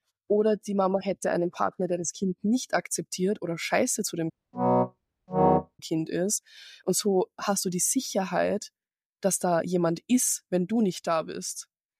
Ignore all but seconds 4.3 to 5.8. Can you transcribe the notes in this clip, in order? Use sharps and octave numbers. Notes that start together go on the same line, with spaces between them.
B2 F#3 B3
E2 D#3 F#3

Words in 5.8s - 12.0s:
Kind ist. Und so hast du die Sicherheit, dass da jemand ist, wenn du nicht da bist.